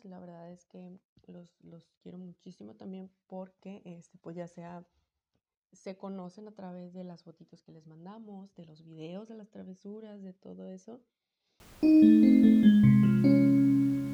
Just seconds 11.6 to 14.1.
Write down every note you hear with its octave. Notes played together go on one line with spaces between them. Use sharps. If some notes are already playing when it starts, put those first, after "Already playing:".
D#4
A3
C4
A3
G#3
C3
F3
C#4